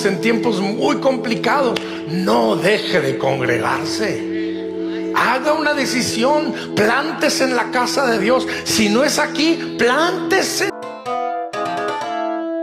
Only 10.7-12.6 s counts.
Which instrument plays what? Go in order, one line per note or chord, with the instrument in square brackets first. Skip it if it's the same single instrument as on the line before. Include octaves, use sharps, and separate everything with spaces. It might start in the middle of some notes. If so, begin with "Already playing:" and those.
Already playing: [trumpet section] A3 D4 F4 B4 E5
[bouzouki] C4
[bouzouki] B3 [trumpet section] E4 B4 D5 F5
[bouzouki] G#3 [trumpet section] C4 E4 G#4 D5 F5
[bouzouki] F3
G#3
D4
[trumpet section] A3 D4 A4 D5 F5 [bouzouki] E4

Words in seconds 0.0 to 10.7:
en tiempos muy complicados. No deje de congregarse. Haga una decisión, plántese en la casa de Dios. Si no es aquí, plántese